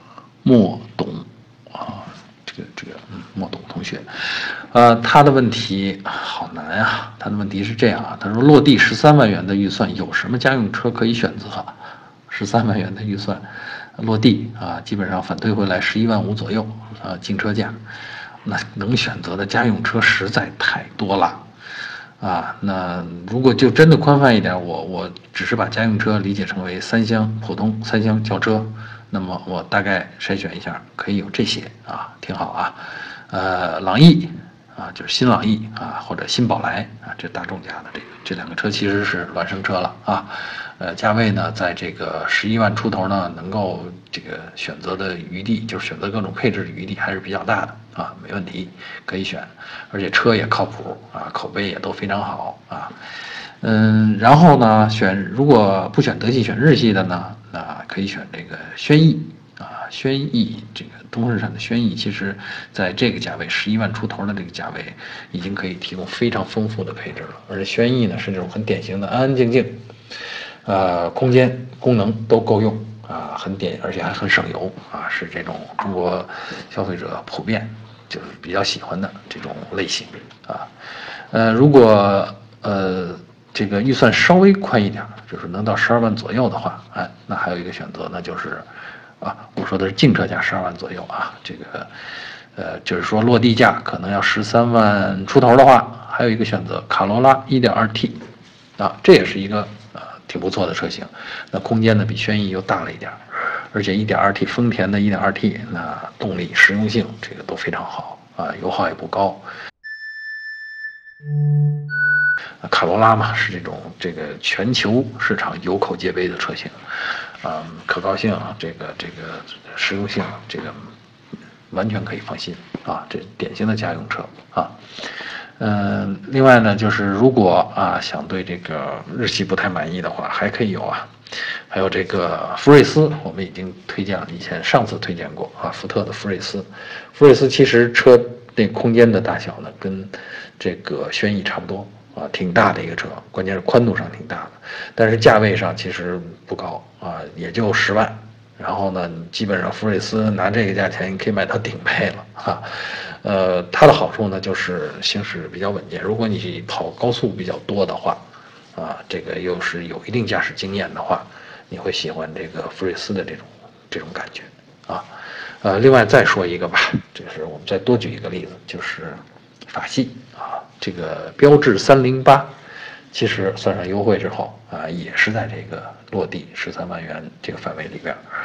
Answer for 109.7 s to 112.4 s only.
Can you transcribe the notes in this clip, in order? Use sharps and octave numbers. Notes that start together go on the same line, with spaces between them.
A6
D3
F#6